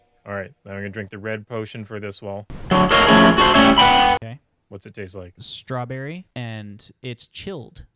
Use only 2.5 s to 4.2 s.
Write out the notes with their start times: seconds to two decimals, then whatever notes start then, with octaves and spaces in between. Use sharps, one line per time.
2.71 D3 F#3
2.91 A4 A#4 C#5 D#5 F5
3.07 F3 A3 C4 C#4 E4 G#4
3.38 F#4 A4 C5
3.54 G3 A3 C#4 C#5 E5
3.78 B4 F#5 G5 B5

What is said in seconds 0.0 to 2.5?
All right, Now I'm gonna drink the red potion for this wall.